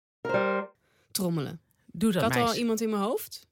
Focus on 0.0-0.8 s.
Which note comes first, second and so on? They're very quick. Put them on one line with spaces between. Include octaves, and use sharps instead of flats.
A#4 C5 G3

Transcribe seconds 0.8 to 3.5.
trommelen. doe dat ik had meis. al iemand in mijn hoofd.